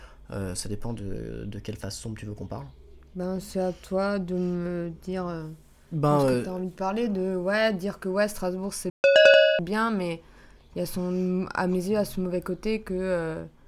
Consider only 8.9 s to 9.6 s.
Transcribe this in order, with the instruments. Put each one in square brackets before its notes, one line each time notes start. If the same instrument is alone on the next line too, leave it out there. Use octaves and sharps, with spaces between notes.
[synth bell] C#5
D#5
C#5
D#5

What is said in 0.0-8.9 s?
euh, ça dépend de, de quelle sombre tu veux qu'on parle Ben, c'est à toi de me dire euh, ben ce que euh, t'as envie de parler, de ouais, dire que ouais, Strasbourg c'est